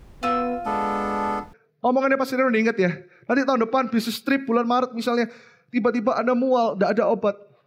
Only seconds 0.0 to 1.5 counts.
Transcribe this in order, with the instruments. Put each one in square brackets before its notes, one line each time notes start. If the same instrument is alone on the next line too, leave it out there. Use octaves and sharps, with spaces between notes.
[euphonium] B3 [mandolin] F4 E6
[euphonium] G#3 [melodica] B3 D4 A4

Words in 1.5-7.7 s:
omongannya Pak Sireno ingat ya. Nanti tahun depan bisnis trip bulan Maret misalnya, tiba-tiba ada mual, tidak ada obat.